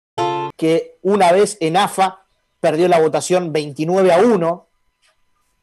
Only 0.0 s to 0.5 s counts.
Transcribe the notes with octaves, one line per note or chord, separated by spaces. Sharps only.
C#3 F4 A4